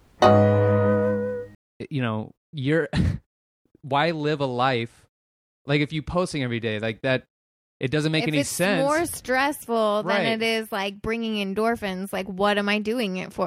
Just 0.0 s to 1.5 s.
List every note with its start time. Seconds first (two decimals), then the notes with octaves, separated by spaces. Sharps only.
0.22 G#2 C#3 C#4 F#4 B4 D#5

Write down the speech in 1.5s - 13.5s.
you know, you're why live a life like if you posting every day like that it doesn't make if any it's sense more stressful Right. than it is like bringing endorphins, like what am I doing it for?